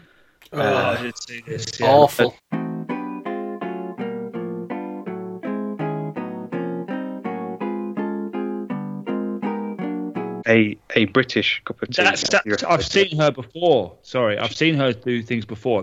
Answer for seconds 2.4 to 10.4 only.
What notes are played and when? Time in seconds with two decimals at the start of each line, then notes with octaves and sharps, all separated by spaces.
2.52 E3 A3 C4 D#4 F#4
2.89 F#3 B3 D4 G4 B4
3.25 G#3 C4 F4
3.61 F#3 A3 C#4 F4
3.98 B2 G3 A#3
4.34 A2 F3 A#3
4.70 G3 B3 D4 F4
5.06 A2 F#3 A3
5.43 G#3 C4 E4
5.79 D#3 G#3 C#4 E4 G#4
6.16 A2 F#3 B3 D#4
6.52 C3 F3 A#3 C#4
6.88 G3 C4 D#4
7.24 A2 F#3 A#3 C#4 F#4
7.60 G#3 C4 F4 G#4 B4
7.97 G#3 C#4 F4 A4
8.33 G#3 C4 F4 G#4
8.70 D3 G3 B3
9.07 G#3 C4 F4 A#4
9.42 G#3 B3 D#4 G4 A#4
9.79 F#3 A#3 D4
10.15 A#2 F#3 B3 E4 G#4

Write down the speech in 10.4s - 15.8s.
a a British cup of tea. That's, You're- I've seen her before. Sorry, I've seen her do things before.